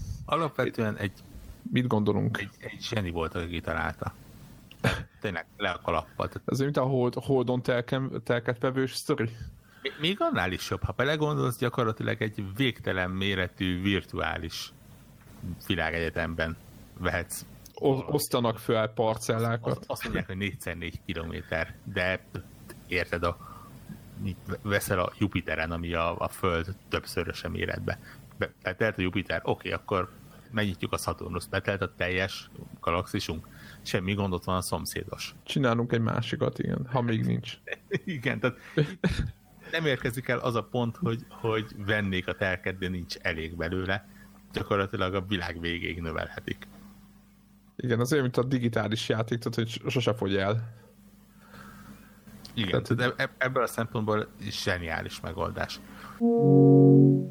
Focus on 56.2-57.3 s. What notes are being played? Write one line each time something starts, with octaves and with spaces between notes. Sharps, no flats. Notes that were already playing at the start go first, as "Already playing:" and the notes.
Already playing: A#3
C#3 F#3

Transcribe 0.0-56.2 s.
Alapvetően egy... Mit gondolunk? Egy, egy zseni volt, aki kitalálta. Tényleg le a kalappal. Ez mint a hold, Holdon telkem, telket vevős sztori? Még annál is jobb. Ha belegondolsz, gyakorlatilag egy végtelen méretű virtuális világegyetemben vehetsz osztanak fel parcellákat. Azt, azt mondják, hogy 4x4 kilométer, de érted, a, veszel a Jupiteren, ami a, a Föld többszöröse méretbe. Betelt a Jupiter, oké, okay, akkor megnyitjuk a Saturnus, betelt a teljes galaxisunk, semmi gondot van a szomszédos. Csinálunk egy másikat, igen, ha még nincs. igen, tehát nem érkezik el az a pont, hogy, hogy vennék a telket, de nincs elég belőle, gyakorlatilag a világ végéig növelhetik. Igen, az olyan, mint a digitális játék, tehát hogy sose fogy el. Igen, tehát, tehát ebből a szempontból is zseniális megoldás.